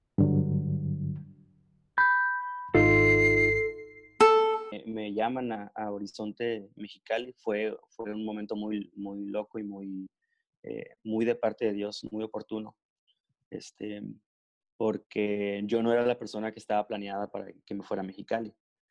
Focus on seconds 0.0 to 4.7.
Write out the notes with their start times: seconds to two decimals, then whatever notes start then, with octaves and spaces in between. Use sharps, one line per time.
0.18 G2 D3 F#3
1.98 B5 G6
2.75 G#1 D#4 F4 A4 C6 C7
4.21 A4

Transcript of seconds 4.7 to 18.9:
me, llaman a, Horizonte Mexicali fue, fue un momento muy, muy loco y muy, eh, muy de parte de Dios, muy oportuno. Este, porque yo no era la persona que estaba planeada para que me fuera a Mexicali.